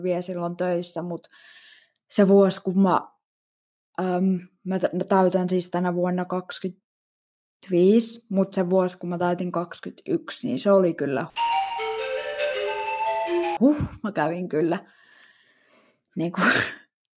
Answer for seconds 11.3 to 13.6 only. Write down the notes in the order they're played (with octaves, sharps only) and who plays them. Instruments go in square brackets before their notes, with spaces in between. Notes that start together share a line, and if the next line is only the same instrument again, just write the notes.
[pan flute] A#5
G5
A4
C5
D5
C5
G#4
A5
A5
E5
F4
G#5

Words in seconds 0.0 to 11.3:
vielä silloin töissä, mutta se vuosi, kun mä, äm, mä täytän siis tänä vuonna 25, mutta se vuosi, kun mä täytin 21, niin se oli kyllä,